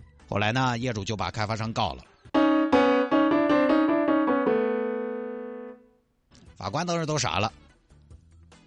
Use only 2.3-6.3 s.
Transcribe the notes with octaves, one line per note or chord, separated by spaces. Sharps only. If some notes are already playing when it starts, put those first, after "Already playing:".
C#4 D#4
B3 C#4
C#4 D#4
D4 E4
C4 D4
C#4 D#4
D4 E4
C#4 D#4
B3 C#4
A3 B3